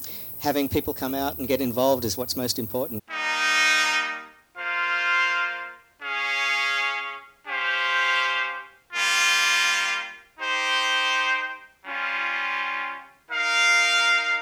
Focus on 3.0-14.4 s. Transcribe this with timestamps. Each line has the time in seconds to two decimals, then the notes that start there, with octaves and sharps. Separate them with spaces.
3.11 G3 A#3 D#4
4.57 A#3 F4 C5 F5
6.02 C#4 G#4 C#5 F5
7.48 C#4 G4 C5 F5
8.93 G3 A#3 F4
10.39 D#4 G4 C5 G5
11.86 G3 C#4 F4
13.31 D#4 A#4 F5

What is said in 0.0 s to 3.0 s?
having people come out and get involved is what's most important.